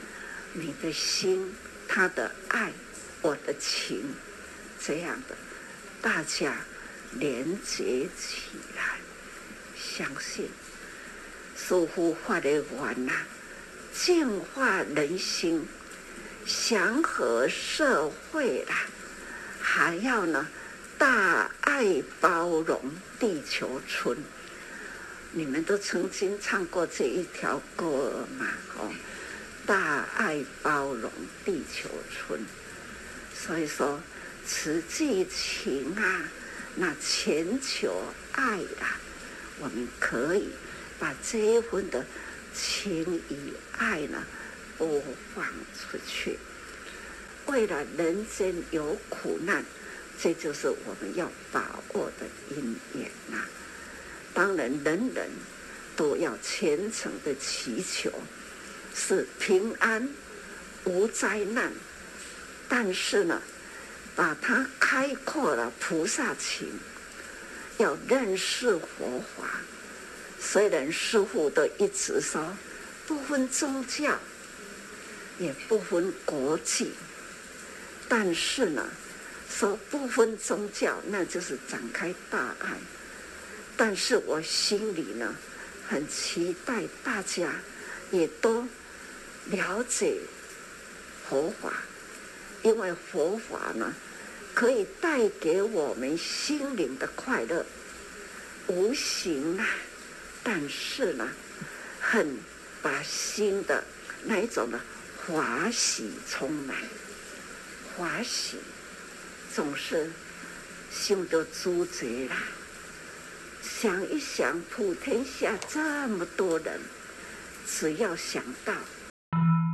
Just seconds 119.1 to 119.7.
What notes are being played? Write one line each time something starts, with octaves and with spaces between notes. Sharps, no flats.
E3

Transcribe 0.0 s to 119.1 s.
你的心，他的爱，我的情，这样的，大家连接起来。相信，师父发的愿呐，净化人心，祥和社会啦，还要呢，大爱包容地球村。你们都曾经唱过这一条歌嘛？哦，大爱包容地球村。所以说，慈济情啊，那全球爱啊。我们可以把这一份的情与爱呢播放出去。为了人间有苦难，这就是我们要把握的因缘呐。当然，人人都要虔诚的祈求，是平安无灾难。但是呢，把它开阔了菩萨情。要认识佛法，虽然师父都一直说不分宗教，也不分国际，但是呢，说不分宗教，那就是展开大爱。但是我心里呢，很期待大家也都了解佛法，因为佛法呢。可以带给我们心灵的快乐，无形啊，但是呢，很把心的那一种的欢喜充满，欢喜总是心都知足啦。想一想，普天下这么多人，只要想到、